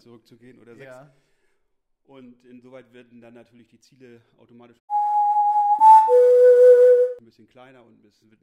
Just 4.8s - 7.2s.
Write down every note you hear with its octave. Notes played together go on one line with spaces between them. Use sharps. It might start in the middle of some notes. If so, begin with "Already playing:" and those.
G#5
A5
B4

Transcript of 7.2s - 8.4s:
ein bisschen kleiner und es wird